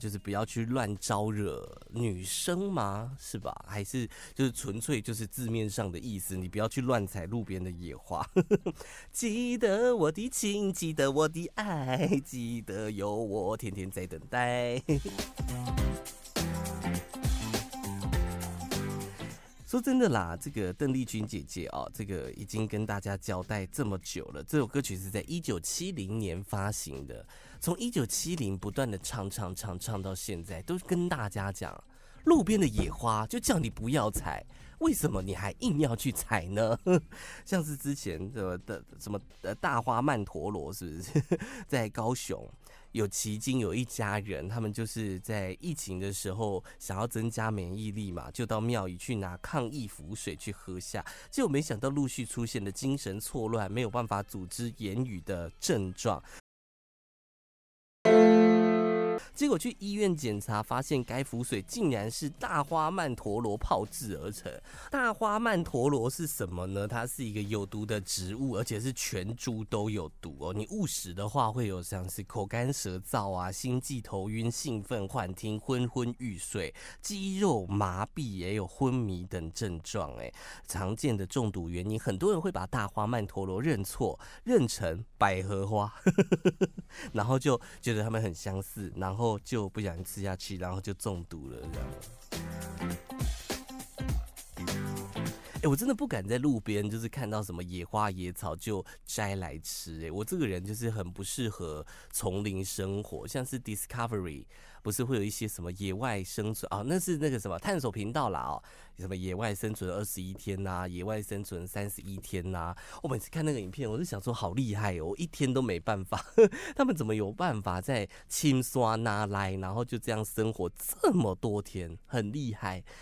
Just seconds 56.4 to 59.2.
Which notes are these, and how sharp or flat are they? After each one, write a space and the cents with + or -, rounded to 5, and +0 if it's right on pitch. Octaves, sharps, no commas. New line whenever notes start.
F3 +10 A3 +0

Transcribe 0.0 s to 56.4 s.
就是不要去乱招惹女生吗？是吧？还是就是纯粹就是字面上的意思？你不要去乱踩路边的野花。记得我的情，记得我的爱，记得有我天天在等待。说真的啦，这个邓丽君姐姐啊，这个已经跟大家交代这么久了。这首歌曲是在一九七零年发行的，从一九七零不断的唱唱唱唱到现在，都跟大家讲，路边的野花就叫你不要采，为什么你还硬要去采呢？像是之前的的什么的大花曼陀罗，是不是在高雄？有奇经有一家人，他们就是在疫情的时候想要增加免疫力嘛，就到庙宇去拿抗疫符水去喝下，结果没想到陆续出现了精神错乱，没有办法组织言语的症状，